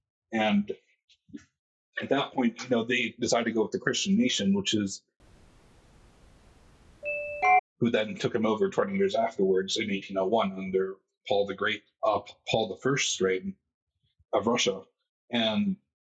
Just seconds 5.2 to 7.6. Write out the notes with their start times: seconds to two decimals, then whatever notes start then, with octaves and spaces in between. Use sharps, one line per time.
7.03 D5 E7
7.42 G#4 F#5 C6 C7 D7